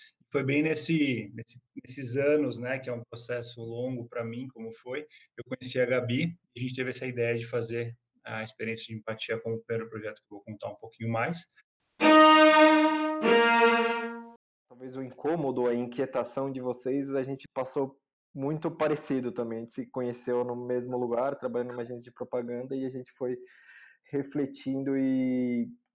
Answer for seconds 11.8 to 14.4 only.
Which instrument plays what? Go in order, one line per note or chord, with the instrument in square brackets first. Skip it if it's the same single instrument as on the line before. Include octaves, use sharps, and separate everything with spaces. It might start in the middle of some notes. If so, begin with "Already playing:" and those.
[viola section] D#4
A#3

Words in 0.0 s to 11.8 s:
foi bem nesse, nesse, nesses anos, né, que é um processo longo para mim, como foi, eu conheci a Gabi e a gente teve essa ideia de fazer a experiência de empatia como primeiro projeto que eu vou contar um pouquinho mais.